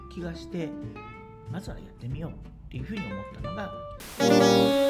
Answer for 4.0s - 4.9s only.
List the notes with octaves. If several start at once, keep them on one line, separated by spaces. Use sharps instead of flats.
A#2 G3 A#3 C#4
D4
C#4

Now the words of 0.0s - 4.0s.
気がしてまずはやってみようっていうふうに思ったのが